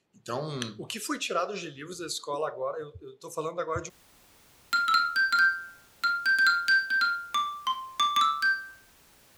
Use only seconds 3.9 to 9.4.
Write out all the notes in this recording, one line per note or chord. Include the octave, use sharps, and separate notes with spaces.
F6
E6
F6
G6
F6
G6
F6
G6
G6
F6
G6
G6
F6
D6
C6
D6
D6
E6
G6